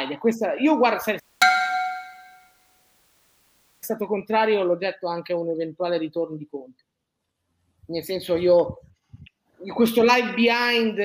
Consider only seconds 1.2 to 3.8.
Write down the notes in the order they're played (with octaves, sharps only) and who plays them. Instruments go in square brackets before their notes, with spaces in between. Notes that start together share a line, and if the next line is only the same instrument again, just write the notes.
[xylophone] F#5 F6 G6 C#7